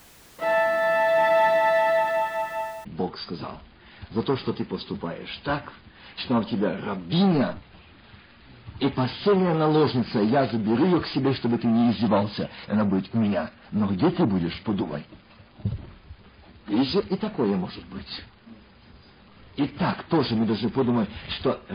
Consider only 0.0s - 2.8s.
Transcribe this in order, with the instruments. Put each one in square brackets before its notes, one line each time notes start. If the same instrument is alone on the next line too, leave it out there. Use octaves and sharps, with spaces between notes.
[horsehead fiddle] E5 A5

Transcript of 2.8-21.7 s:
Бог сказал, за то, что ты поступаешь так, что у тебя рабиня и постельная наложница, я заберу ее к себе, чтобы ты не издевался, и она будет у меня. Но где ты будешь, подумай. Еще и такое может быть. И так тоже мы должны подумать, что